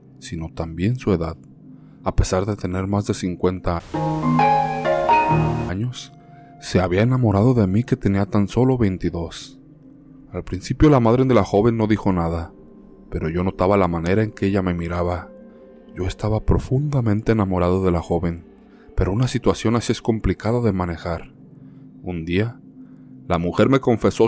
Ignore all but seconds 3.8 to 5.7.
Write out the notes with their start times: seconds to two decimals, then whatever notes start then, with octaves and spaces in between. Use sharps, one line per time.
3.94 D#3 C5 G#5 A#5
4.23 D#3 B3 C6
4.39 A4 C#5 G5 G#5
4.85 F4 C#5 D#5 F5
5.09 D#4 G#4 F#5 A#5 D#7
5.28 D#2 A#2